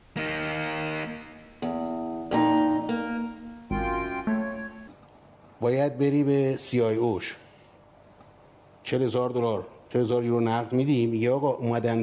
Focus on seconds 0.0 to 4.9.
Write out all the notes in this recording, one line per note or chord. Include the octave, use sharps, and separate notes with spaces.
A#3 D#4
E2
F2 A#2 D#4
A#3
G#1 F#2 F4 G5
A3 C#5